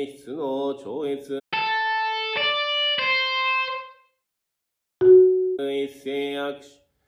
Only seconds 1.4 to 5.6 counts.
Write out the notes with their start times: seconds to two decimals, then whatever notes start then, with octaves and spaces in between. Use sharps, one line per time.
1.53 A4
2.37 D5
2.99 C5
5.01 F#4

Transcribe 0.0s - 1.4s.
出能、超越、